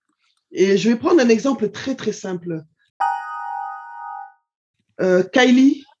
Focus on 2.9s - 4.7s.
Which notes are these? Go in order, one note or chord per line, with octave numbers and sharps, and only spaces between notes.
G5 G#5 A#5 D#6 F#6